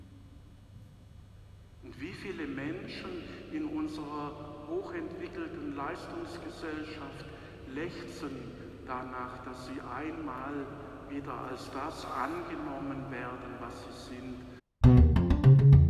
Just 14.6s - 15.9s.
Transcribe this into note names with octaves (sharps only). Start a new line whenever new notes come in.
B2
D#2
F2
D4
C3
C#3
E2